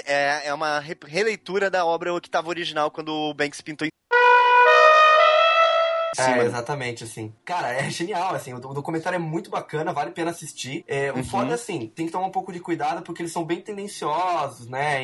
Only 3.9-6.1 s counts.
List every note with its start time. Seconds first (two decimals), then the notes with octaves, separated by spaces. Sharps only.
4.12 B4
4.65 D#5
5.18 E5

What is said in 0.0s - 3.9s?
É, é, é uma releitura da obra que tava original quando o Banks pintou em